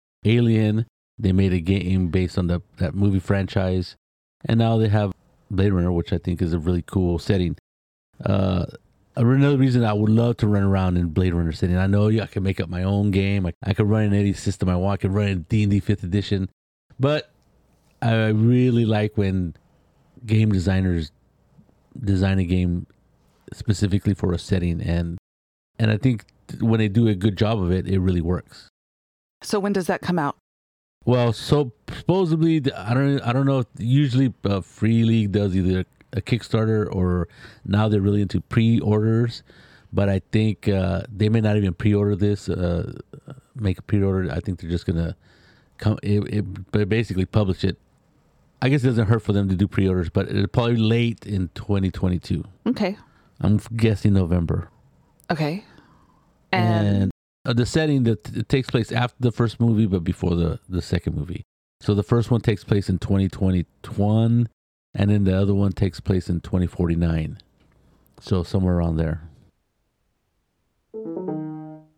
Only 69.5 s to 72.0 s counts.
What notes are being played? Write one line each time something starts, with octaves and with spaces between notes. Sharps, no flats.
A3
E3
F#3
D#3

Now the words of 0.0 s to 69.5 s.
Alien. They made a game based on the that movie franchise. And now they have Blade Runner, which I think is a really cool setting. Uh, another reason I would love to run around in Blade Runner setting. I know I can make up my own game. I, I could run in any system I want. I could run in D and D Fifth Edition, but I really like when game designers design a game specifically for a setting, and and I think when they do a good job of it, it really works. So when does that come out? Well, so supposedly, I don't, I don't know. Usually, uh, Free League does either a Kickstarter or now they're really into pre-orders. But I think uh, they may not even pre-order this. Uh, make a pre-order. I think they're just gonna come. It, it, but basically publish it. I guess it doesn't hurt for them to do pre-orders, but it'll probably late in 2022. Okay. I'm guessing November. Okay. And, and uh, the setting that it takes place after the first movie, but before the the second movie. So the first one takes place in 2021, and then the other one takes place in 2049. So somewhere around there